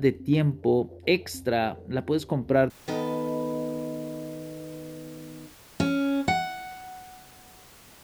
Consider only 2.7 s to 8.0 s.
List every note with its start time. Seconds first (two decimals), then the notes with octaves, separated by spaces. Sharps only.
2.88 D#3 B3 A4 B4 D#5
5.80 C#4
6.28 F#5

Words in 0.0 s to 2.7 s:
de tiempo extra la puedes comprar